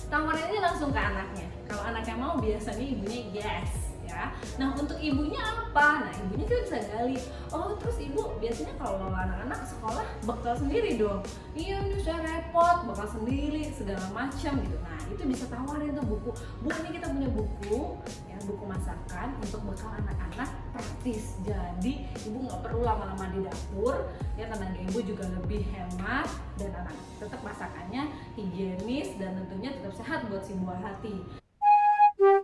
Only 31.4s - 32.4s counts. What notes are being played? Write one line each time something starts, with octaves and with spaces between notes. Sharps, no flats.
G#5
G4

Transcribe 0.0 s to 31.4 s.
Tawarin aja langsung ke anaknya. Kalau anaknya mau biasanya ibunya yes ya. Nah untuk ibunya apa? Nah ibunya kita bisa gali. Oh terus ibu biasanya kalau anak-anak sekolah bekal sendiri dong. Iya ini saya repot bekal sendiri segala macam gitu. Nah itu bisa tawarin tuh buku. Bu ini kita punya buku ya buku masakan untuk bekal anak-anak praktis. Jadi ibu nggak perlu lama-lama di dapur. Ya tenaga ibu juga lebih hemat dan anak tetap masakannya higienis dan tentunya tetap sehat buat si buah hati.